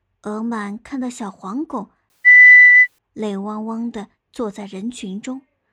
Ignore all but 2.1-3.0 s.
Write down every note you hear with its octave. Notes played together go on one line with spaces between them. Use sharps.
B6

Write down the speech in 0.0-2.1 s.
额满看到小黄狗